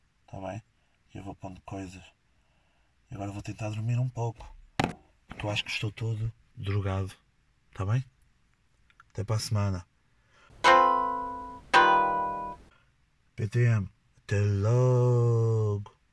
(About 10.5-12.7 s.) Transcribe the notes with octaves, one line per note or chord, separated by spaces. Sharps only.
C4 F4 A4 B4
D#3 G3 F4 B4